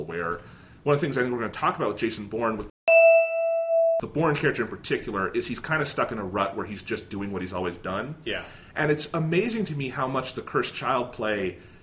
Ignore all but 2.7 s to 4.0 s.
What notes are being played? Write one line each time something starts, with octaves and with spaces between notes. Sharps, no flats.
E5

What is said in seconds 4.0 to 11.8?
the Bourne character in particular, is he's kind of stuck in a rut where he's just doing what he's always done. Yeah. And it's amazing to me how much the Cursed Child play